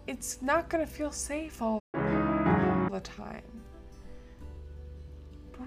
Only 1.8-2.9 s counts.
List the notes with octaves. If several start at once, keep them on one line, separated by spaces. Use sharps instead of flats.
C#2 C#3 E3 C#4
D#4
E4
G#1 F#2 C#3 F#3 G#4
F#4